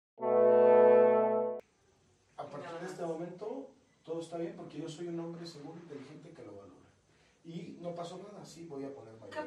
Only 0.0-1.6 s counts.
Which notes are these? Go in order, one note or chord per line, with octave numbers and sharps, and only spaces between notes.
B2 A3